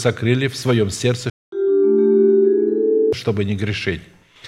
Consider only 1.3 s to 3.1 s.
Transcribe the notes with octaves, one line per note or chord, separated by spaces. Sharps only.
F4 G4
D4
A3
A3 G4
F4 F#4
D4 G4
E4 G#4
C#4
A4
A#3
A#3